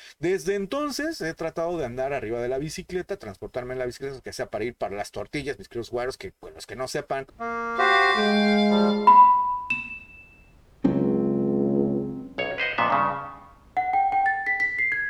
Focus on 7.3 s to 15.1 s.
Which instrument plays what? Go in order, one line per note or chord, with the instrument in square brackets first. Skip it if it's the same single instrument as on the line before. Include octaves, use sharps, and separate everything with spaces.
[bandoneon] A#3
[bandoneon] F#4 G4 C5 [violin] F5
[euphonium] G#3 [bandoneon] G5
[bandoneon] F3 G3
[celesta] B5
E7
[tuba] C#2 [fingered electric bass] F#3 C4 C#4
[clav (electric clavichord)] B1 C#5
B4 C5 D#5 F#5
F2 A#2 B3 E5
G2 C#3
[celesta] F#5
G5
G5
A6
B6
B6
C7
G#6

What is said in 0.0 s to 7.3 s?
Desde entonces he tratado de andar arriba de la bicicleta, transportarme en la bicicleta, que sea para ir para las tortillas, mis queridos guaros, que bueno, los que no sepan,